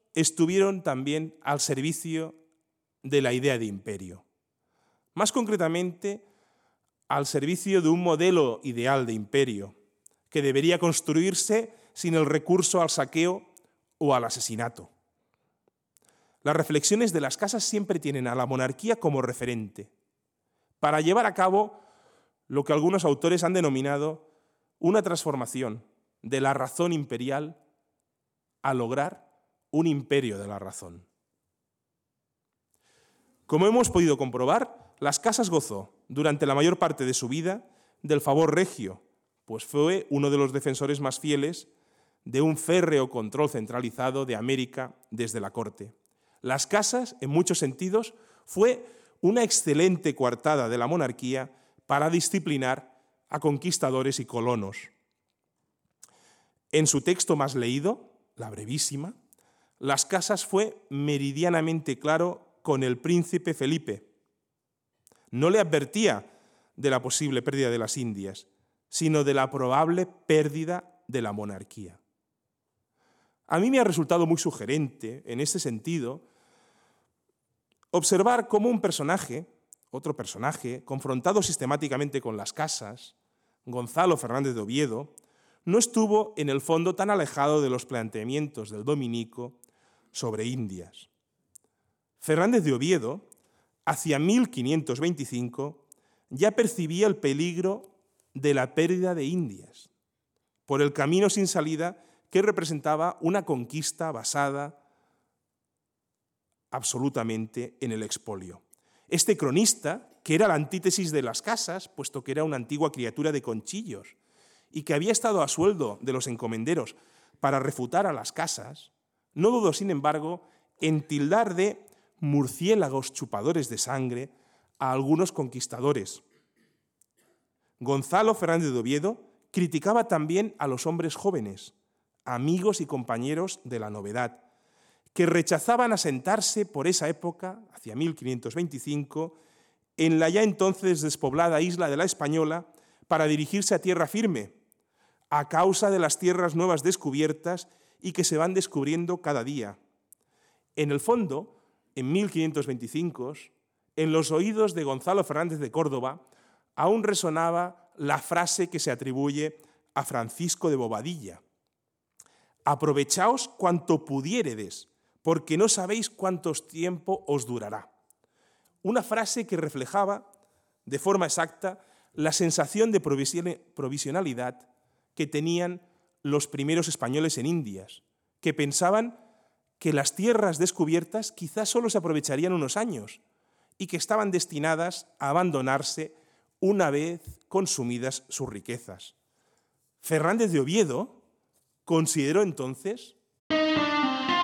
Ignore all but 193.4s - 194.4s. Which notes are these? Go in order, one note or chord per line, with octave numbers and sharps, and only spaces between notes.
D#4
D4
C4
F4